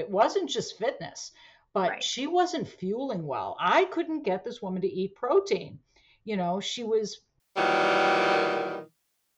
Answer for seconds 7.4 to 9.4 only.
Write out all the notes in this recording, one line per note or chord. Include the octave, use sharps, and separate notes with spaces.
A#2 D#3 E3 F#3 G3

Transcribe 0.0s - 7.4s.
It wasn't just fitness, but right. she wasn't fueling well. I couldn't get this woman to eat protein you know, she was